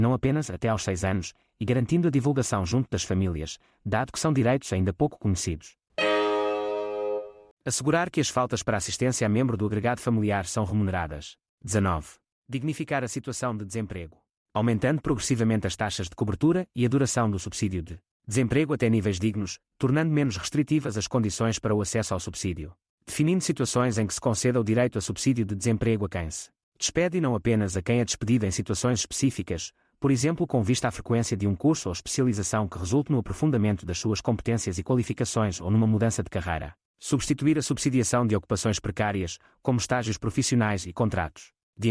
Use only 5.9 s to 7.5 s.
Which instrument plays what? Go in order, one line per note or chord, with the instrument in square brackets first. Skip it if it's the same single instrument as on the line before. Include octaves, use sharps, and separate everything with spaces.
[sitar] G#2 D#5